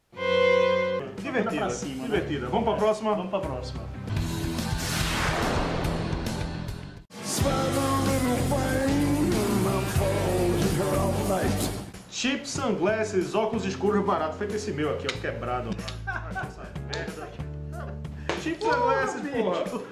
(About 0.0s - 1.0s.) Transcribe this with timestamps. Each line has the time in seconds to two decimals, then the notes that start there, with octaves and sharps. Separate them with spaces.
0.17 F#2 B4 C5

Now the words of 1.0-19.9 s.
uma banda divertida. pra cima, né? divertida. Vamos pra É. próxima? Vamos pra próxima. Cheap Sunglasses, óculos escuros barato. Feito esse meu aqui, ó, quebrado. Essa merda. Cheap Sunglasses, porra.